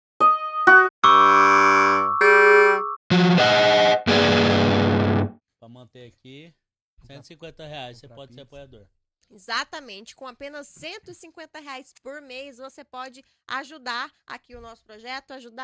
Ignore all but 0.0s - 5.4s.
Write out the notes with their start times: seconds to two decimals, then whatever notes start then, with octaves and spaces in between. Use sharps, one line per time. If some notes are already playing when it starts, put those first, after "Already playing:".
0.20 D#5
0.67 F#4
1.04 G2 C#6 D6 E6
2.21 G3 G#4
3.11 F3 F#4
3.38 C5 D#5 F#5
4.07 G2 A#3 G#4 B4 D5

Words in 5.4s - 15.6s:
Pra manter aqui, 150 reais, você pode ser pizza. apoiador. Exatamente, com apenas 150 reais por mês, você pode ajudar aqui o nosso projeto, ajudar